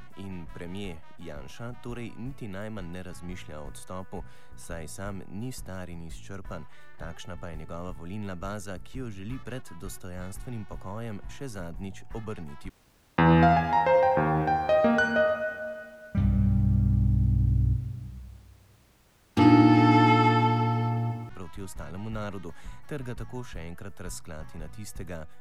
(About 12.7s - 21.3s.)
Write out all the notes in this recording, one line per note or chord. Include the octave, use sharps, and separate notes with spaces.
E2
F5
G#5
A#5
C5
G5
D#2
G5
D#5
A#3
F#6
D#5
B1 G2 G3
A#2 D4 D#4 A4